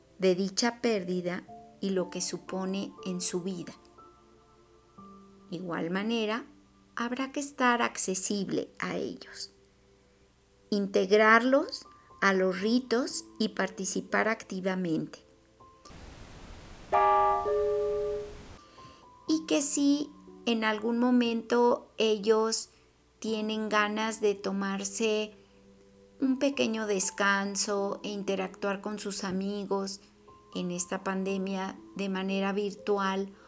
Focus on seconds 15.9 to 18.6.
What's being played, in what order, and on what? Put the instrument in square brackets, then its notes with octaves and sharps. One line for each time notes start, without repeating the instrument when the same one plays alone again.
[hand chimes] G4 D#5 F5 G#5 A#5 D6
G#4 D5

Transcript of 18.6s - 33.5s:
Y que si en algún momento ellos tienen ganas de tomarse un pequeño descanso e interactuar con sus amigos en esta pandemia de manera virtual